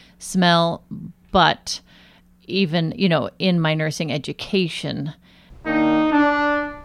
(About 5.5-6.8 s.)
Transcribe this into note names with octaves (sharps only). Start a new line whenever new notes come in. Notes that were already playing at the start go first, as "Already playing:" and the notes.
D#3 A#3 D4 D#4
D4